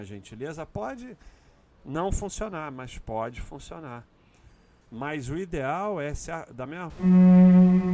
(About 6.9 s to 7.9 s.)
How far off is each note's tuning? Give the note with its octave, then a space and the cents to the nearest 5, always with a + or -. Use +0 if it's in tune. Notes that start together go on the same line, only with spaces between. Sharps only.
F#3 -25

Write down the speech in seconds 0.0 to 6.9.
gentileza, pode não funcionar, mas pode funcionar. Mas o ideal é, se, da mesma